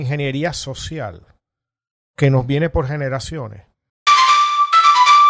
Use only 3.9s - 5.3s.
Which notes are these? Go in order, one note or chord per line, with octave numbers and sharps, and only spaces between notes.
D6
C6
D6
E6
D6
B5
D6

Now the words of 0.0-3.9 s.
ingeniería social que nos viene por generaciones,